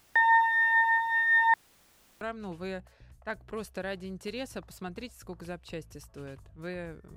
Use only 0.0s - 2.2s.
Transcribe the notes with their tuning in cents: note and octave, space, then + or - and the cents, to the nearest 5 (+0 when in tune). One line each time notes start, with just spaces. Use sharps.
A#5 -40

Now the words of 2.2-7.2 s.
равно вы так просто ради интереса посмотрите, сколько запчасти стоят. Вы